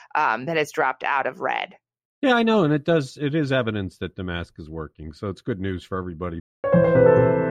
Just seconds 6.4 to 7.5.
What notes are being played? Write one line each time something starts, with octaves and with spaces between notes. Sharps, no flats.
C#5
E3 C5
C5
C3 B4
A4
C3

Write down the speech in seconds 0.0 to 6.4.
um, that has dropped out of red. Yeah, I know, and it does. It is evidence that the mask is working, so it's good news for everybody.